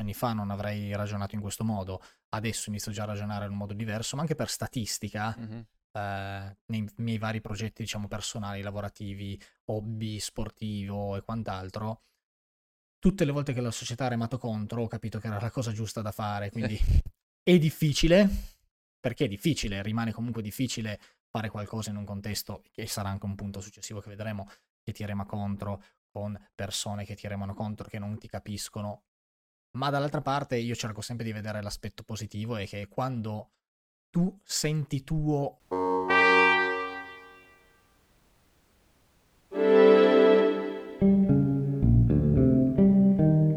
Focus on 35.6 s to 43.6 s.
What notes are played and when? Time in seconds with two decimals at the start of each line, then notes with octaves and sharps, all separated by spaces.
35.71 F#2
36.10 F#2 G4
39.54 G3 C4 D4 E4 A4 E5
41.02 G3
41.29 C#3
41.82 A#1
42.10 D2
42.37 C3
42.78 G3
43.19 D#3